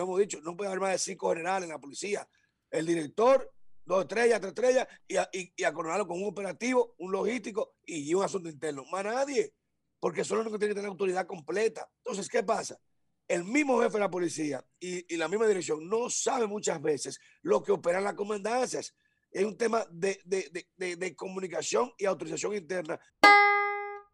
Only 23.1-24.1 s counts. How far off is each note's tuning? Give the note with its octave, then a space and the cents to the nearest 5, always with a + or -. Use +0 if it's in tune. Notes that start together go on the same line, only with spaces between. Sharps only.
G#4 -30